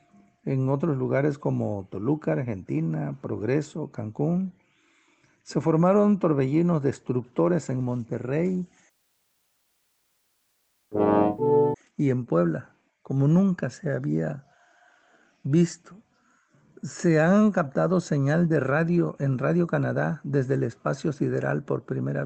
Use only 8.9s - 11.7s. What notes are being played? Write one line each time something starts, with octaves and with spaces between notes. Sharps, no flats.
F#1 G#2
B2 D3 A4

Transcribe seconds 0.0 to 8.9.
en otros lugares como Toluca, Argentina, Progreso, Cancún. Se formaron torbellinos destructores en Monterrey